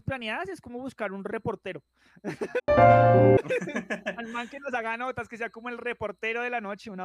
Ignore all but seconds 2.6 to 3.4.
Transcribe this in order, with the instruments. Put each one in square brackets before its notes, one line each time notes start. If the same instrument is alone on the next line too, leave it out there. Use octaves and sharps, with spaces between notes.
[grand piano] D5
A#2 C5 F5
G3 D4